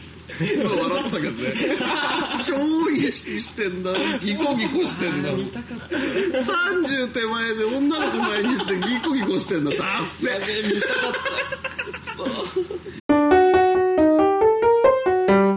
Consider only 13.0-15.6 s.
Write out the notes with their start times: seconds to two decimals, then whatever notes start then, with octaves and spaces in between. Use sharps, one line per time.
13.09 D4
13.31 F#4
13.54 F#4
13.75 F#4
13.98 D#4
14.19 G4
14.41 A4
14.62 A#4
14.84 C5
15.06 F#4
15.28 G3